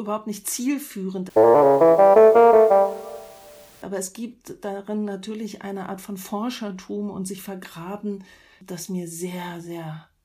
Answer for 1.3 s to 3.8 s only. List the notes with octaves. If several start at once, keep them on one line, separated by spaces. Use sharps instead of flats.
A2
A#2
D3
C#3
E3
G3
A3
A#3
A3
G3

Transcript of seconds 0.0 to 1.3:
überhaupt nicht zielführend,